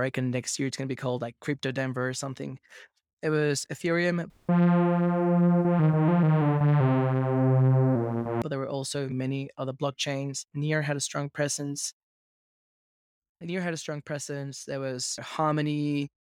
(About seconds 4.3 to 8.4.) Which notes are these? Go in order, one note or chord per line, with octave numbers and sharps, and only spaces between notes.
F3
F3
D#3
D#3
F3
D#3
D3
D3
C3
A#2
A#2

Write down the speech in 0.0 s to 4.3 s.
reckon next year it's going to be called like Crypto Denver or something. It was Ethereum,